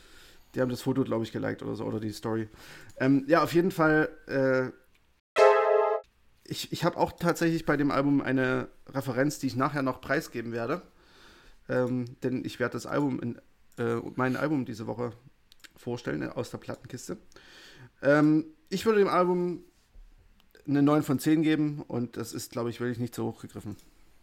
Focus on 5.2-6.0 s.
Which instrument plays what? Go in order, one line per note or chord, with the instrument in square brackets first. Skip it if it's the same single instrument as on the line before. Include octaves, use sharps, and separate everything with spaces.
[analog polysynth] G#4 A4 C5 D#5 E5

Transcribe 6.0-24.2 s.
ich, ich habe auch tatsächlich bei dem Album eine Referenz, die ich nachher noch preisgeben werde. Ähm, denn ich werde das Album in äh, mein Album diese Woche vorstellen aus der Plattenkiste. Ähm, ich würde dem Album eine 9 von 10 geben und das ist, glaube ich, wirklich nicht so hochgegriffen.